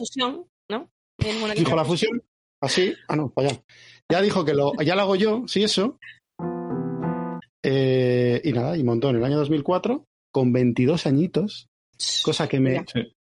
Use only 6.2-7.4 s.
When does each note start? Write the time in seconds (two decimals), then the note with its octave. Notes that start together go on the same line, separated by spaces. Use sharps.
6.39 F3 B3 F4
6.70 C3 E3 B3
7.00 F3 B3 E4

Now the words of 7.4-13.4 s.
Eh, y nada, y montó en el año 2004 con 22 añitos, cosa que me, Sí.